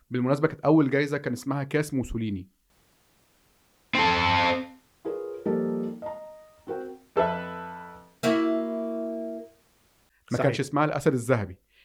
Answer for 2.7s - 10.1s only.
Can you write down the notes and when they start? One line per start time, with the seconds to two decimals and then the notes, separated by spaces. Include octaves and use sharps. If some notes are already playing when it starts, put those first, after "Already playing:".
3.95 C4 A4
5.05 F4 G#4 A#4 B4 C#5
5.45 F3 G3 A#3 D#4 A4 A#4
6.02 D#5 A#5
6.67 C4 F#4 A#4 G5
7.16 F2 A4 B4 E5
8.23 A#3 E4 F#4